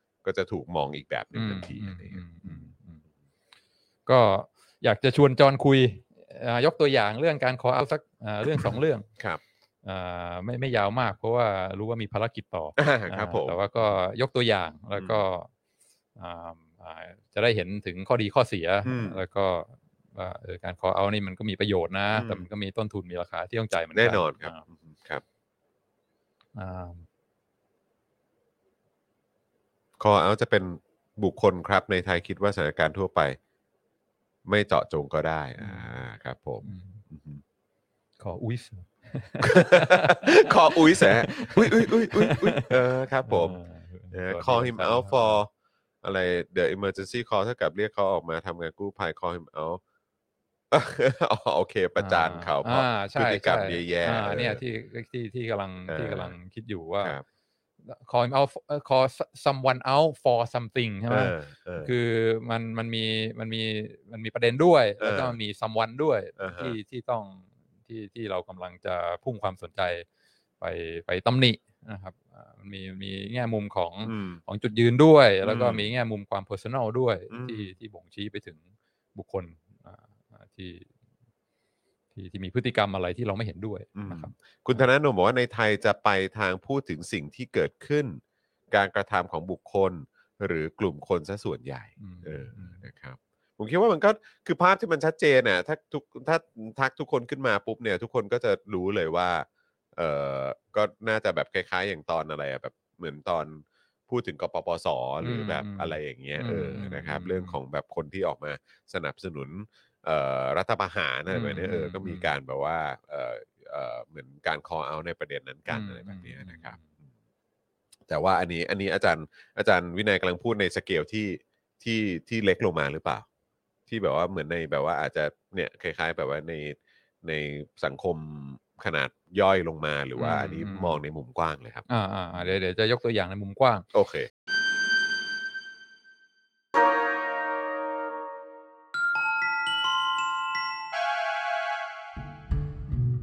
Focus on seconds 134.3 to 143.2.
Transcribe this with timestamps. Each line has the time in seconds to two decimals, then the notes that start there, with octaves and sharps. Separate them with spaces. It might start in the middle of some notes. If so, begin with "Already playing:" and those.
134.49 G6
136.74 A#3 D#4 A#4 C#5
138.94 F6
139.15 A5
139.42 B6
139.67 F#7
139.84 C6
140.18 E7
140.55 B6
140.92 E5 F5 G5 G#5 C#6 F#6
142.17 D3
142.49 D3 G3
142.92 G#2 B2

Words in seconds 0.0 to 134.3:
ก็จะถูกมองอีกแบบหนึ่งทันทีอืมอะไรอย่างอืเงี้ยมอืมอืมก็อยากจะชวนจอห์นคุยอ่ายกตัวอย่างเรื่องการขอเอาสักอ่าเรื่องสองเรื่องครับอ่าไม่ไม่ยาวมาก เพราะว่ารู้ว่ามีภารกิจต่ออ่าครับอ่าผมแต่ว่าก็ยกตัวอย่างแล้วก็อ่าอ่าจะได้เห็นถึงข้อดีข้อเสียอืมแล้วก็ ว่าเออการ call out นี่มันก็มีประโยชน์นะอืมแต่มันก็มีต้นทุนมีราคาที่ต้องจ่ายเหมือนกัแน่นอนครับาอืมครับ อ่าคอเอาจะเป็นบุคคลครับ ในไทยคิดว่าสถานการณ์ทั่วไปไม่เจาะจงก็ได้ อ่าครับผมอืมอือฮึขออุ้ยคออุ้ยแสอุ้ยอุ้ยอุ้ยอุ้ยอุ้ยเออครับผม เออ call him out for อะไร the emergency call เท่ากับเรียกเขาออกมาทำงานกู้ภัย call him out อ๋อโอเค ประจานเขาเพราะอ่าพฤใช่ติกรรมใช่แย่ๆอ่าออเนี่ยที่ที่ที่กำลังเออที่กำลังคิดอยู่ว่าครับ call him out uh, call someone out for something ใช่ไหมเออเออคือ มันมันมีมันมี มันมีประเด็นด้วยเออแล้วก็มี someone ด้วยอ่าฮะที่ที่ต้อง ที่ที่เรากำลังจะพุ่งความสนใจไปไปตำหนิ นะครับอ่ามันมีมีแง่มุมของอืมของจุดยืนด้วย แล้วก็อืมมีแง่มุมความ personal ด้วยอืมที่ที่บ่งชี้ไปถึง บุคคลอ่าอ่าที่ที่ที่มีพฤติกรรมอะไรที่เราไม่เห็นด้วยนะครับคุณธนาโนมบอกว่าในไทยจะไปทางพูดถึงสิ่งที่เกิดขึ้นการกระทำของบุคคลหรือกลุ่มคนซะส่วนใหญ่อืมเอออมนะครับผมคิดว่ามันก็คือภาพที่มันชัดเจนน่ะถ้าทุกถ้าทักทุกคนขึ้นมาปุ๊บเนี่ยทุกคนก็จะรู้เลยว่าเออก็น่าจะแบบคล้าย ๆ อย่างตอนอะไรอะแบบเหมือนตอนพูดถึงกปปสหรือแบบอืมอะไรอย่างเงี้ยเอออมนะครับอืมเรื่องของแบบคนที่ออกมาสนับสนุนเอ่อรัฐประหารอะไรแบบเนี้ยเอออืมก็มีอืมการแบบว่าเออ เออเหมือนการ call out ในประเด็นนั้นกันอืมอะไรแบบเนี้ยอืมนะครับ แต่ว่าอันนี้อันนี้อาจารย์อาจารย์วินัยกำลังพูดในสเกลที่ที่ที่เล็กลงมาหรือเปล่าที่แบบว่าเหมือนในแบบว่าอาจจะเนี่ยคล้าย ๆ แบบว่าในในสังคมขนาดย่อยลงมาหรือว่าอืมอันนี้อืมมองในมุมกว้างเลยครับอ่าอ่าอ่าเดี๋ยวเดี๋ยวจะยกตัวอย่างในมุมกว้าง โอเค